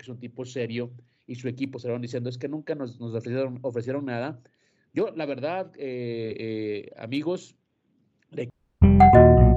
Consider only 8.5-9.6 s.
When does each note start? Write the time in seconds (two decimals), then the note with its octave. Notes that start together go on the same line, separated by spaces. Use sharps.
8.82 F1 G3
9.00 F#5
9.13 D#2 A#2 F#4 D#5
9.37 B1 A#2